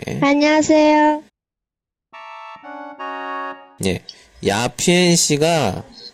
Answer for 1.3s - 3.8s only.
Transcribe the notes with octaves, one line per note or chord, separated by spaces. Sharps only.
E5 A5 A#5 C#6 D6 E6
C#4 D4 F#5
C#4 F#4 C#5 D#5 A#5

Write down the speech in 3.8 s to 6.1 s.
예. 야피엔 씨가